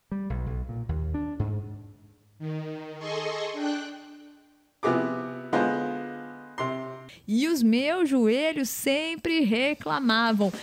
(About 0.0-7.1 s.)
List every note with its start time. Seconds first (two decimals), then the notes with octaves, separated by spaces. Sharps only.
0.12 G3
0.30 B1
0.47 B1
0.69 A#2
0.89 D#2
1.14 D4
1.39 G#2
2.39 D#3
2.99 G#4 A4 D#5 C6 C#6
3.53 D4 G5 F#6
4.83 C3 F3 B3 G#4 D6
5.53 D3 G#3 B3 F4 C5
6.58 C3 C6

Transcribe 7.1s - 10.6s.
e os meus joelhos sempre reclamavam.